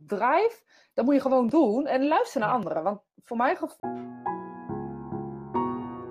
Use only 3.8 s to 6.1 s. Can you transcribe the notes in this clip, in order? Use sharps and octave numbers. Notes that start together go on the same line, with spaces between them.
B2 F5 G#5
F#3 G#5 B5
C#2
C#2
B2 A#5 C#6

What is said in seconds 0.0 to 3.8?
drive, dan moet je gewoon doen en luister naar anderen. Want voor mij,